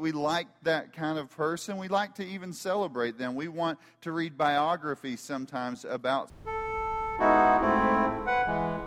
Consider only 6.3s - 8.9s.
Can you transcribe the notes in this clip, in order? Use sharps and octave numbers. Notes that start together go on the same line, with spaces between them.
A4
G#3 B3 D#4 E4 F#4
G#2 A3 C4 E4
B4 F#5
E3 G#3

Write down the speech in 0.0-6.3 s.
we like that kind of person. We like to even celebrate them. We want to read biographies sometimes about